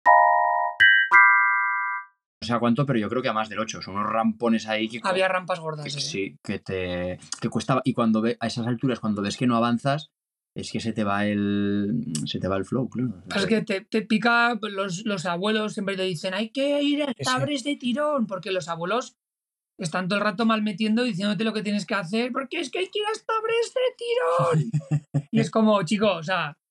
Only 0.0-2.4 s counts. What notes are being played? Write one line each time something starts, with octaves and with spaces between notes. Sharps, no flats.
D#5 F5 G#5 A#5 B5 A#6
G6 G#6 A#6 B6 F#7
B5 D6 F6 G6 B6 C7